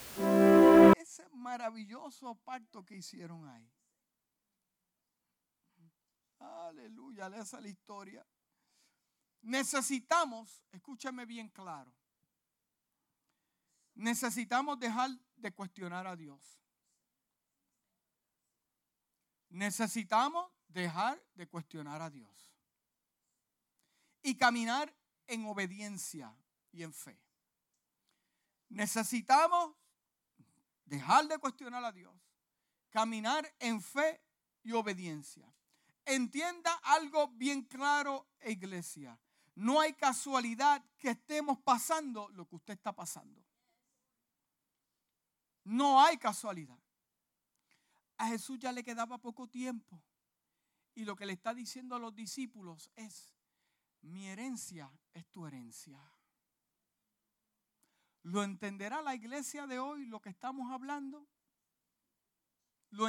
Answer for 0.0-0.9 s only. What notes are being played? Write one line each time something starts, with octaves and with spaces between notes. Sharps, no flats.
G3 C4 E4